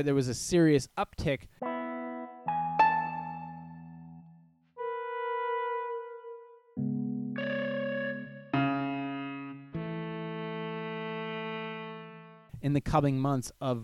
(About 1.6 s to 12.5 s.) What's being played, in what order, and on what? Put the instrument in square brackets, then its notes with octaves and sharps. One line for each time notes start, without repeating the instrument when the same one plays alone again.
[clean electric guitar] B3 E4
E2 G#5
[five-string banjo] A5
[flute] A#4 [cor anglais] B4
[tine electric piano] C#3 G#3 B3
[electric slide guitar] C#5 D5
[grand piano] C#3
[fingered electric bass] E3 [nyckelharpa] A3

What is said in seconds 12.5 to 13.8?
in the coming months of